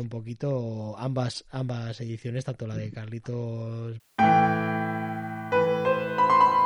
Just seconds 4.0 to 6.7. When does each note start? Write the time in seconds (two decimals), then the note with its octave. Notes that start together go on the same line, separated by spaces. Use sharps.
4.18 A2 E3 G5
5.52 A2 E3 B4
5.85 C5
6.18 B5
6.30 C6
6.41 B5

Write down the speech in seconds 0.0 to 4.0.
un poquito ambas, ambas ediciones, tanto la de Carlitos